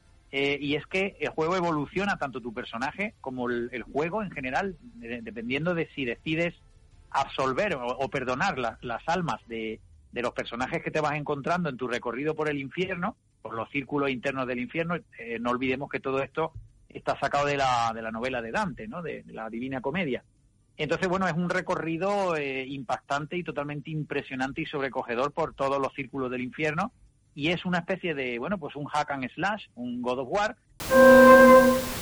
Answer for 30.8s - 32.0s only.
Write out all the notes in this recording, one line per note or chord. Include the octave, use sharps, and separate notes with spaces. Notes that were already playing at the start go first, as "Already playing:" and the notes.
B3 C5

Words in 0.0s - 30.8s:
eh, y es que el juego evoluciona tanto tu personaje como el, juego en general, de- dependiendo de si decides absolver o, perdonar la- las almas de, de los personajes que te vas encontrando en tu recorrido por el infierno, por los círculos internos del infierno. Eh, no olvidemos que todo esto está sacado de la, de la novela de Dante, ¿no? De, de la Divina Comedia. Entonces, bueno, es un recorrido eh, impactante y totalmente impresionante y sobrecogedor por todos los círculos del infierno. Y es una especie de, bueno, pues un hack and slash, un God of War,